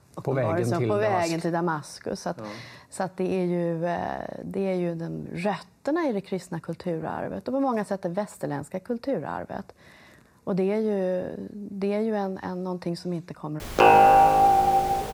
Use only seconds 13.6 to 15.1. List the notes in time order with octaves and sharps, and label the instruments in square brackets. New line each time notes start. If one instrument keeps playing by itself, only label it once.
[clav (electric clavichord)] G#1 G#2 [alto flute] G5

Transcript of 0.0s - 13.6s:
på vägen till, på vägen till Damaskus. Så, att, ja. så att det, är ju, eh, det är ju de rötterna i det kristna kulturarvet och på många sätt det västerländska kulturarvet. Och det är ju, det är ju en, en, någonting som inte kommer